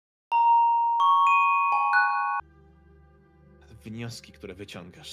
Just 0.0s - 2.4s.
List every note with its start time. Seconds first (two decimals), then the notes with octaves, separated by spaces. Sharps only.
0.32 A#5
1.00 C#6
1.27 D#7
1.72 G#5
1.93 F#6